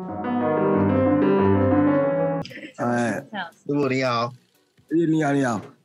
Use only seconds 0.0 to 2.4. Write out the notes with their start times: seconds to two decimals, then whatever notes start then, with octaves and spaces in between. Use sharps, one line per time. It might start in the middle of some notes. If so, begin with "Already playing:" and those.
Already playing: F#3
0.08 G#2
0.24 B3
0.41 D#3
0.57 G3
0.73 G2
0.89 C4
1.06 D3
1.22 G3
1.38 G2
1.55 C4
1.71 D3
1.87 C#4
2.03 E3
2.19 E3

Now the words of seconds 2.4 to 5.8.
哎，师。傅你好，你好你好，